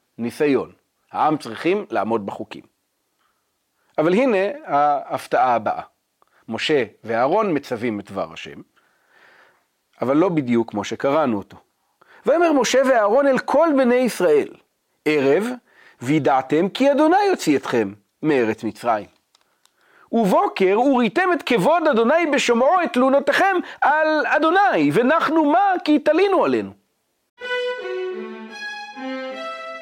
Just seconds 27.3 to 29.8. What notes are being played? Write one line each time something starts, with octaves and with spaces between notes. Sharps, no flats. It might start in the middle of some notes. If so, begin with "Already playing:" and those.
B4
F#4
A3
G#5
C4
E5